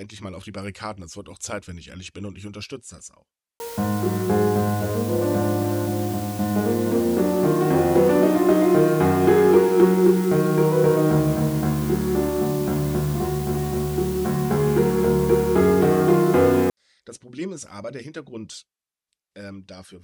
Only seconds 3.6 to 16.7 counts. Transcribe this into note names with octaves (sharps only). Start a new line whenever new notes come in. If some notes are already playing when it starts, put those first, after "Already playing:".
Already playing: A#4
G#2
F#3
G#2 G#4
G#2
G#2 G#3
A#3
F3 B3
D4
G#2
F3
G#2
G#2
G#2
G#3
F3 A#3
F2 A#3
F#3 D4
D#3 F4
F#4
F2
F#4
F#3 B3
D4
F#3 D#4
F4
F#3 D#4
F4
D#3
F#2 F#4
F#3 G#4
F#3 A#4
F#3
F#3
D#3
F#3 A#4
B4
D#3 A#4
D#4
D2
D2
D2
F#3
F#3 D4
D2
D2
D2
F4
D2 F#4
D2
F#4
D2
F#3
D2 F#4
D2 G#4
F#3 A#4
D2 A#4
F#3 A#4
F#2 G#4
D#3 F#4
F#3 F4
F#2 B3